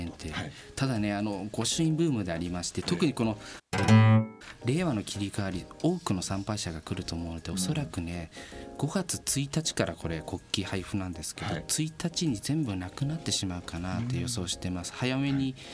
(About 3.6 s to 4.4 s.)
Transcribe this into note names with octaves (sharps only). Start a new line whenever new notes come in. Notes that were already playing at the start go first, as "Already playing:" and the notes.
F#2
G2
E2
A2